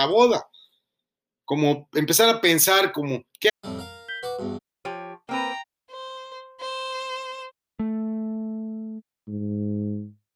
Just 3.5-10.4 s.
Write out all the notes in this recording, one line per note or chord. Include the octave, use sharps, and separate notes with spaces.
F2 A2 G3
A#4 F5
G6 B6 G7
F#4 B4 C#6 D6
E2 G2 F#4
F3 G4 C#5
A#3 C4 B4 G5 A#5
C5
C5 E7
A3
G#2